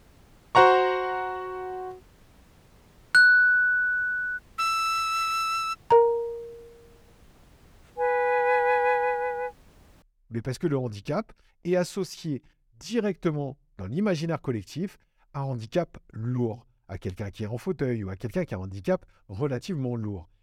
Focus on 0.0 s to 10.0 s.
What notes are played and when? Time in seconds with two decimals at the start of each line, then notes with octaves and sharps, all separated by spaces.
0.55 F#4 C5 F#5 A#5 C#6
3.15 F#6
4.58 E6
5.90 A#4 A#5
7.97 B4 G#5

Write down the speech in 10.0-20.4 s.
Mais Parce que le handicap est associé directement dans l'imaginaire collectif à un handicap lourd, à quelqu'un qui est en fauteuil ou à quelqu'un qui a un handicap relativement lourd.